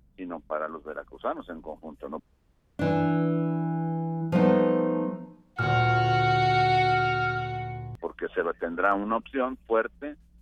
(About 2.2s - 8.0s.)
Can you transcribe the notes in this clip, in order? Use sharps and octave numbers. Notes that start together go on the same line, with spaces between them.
E3 D4
F3 G3 A3 B3 D#4
D2 A#2 F#4 F6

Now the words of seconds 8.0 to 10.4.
Porque se tendrá una opción fuerte,